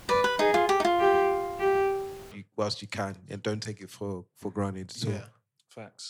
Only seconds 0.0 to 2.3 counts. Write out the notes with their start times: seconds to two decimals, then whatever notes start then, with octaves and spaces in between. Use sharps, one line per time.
0.09 B4 D5
0.24 B4
0.39 D#4 G#4
0.54 F4
0.69 G4
0.80 D#4
0.85 F4
1.00 G4
1.60 G4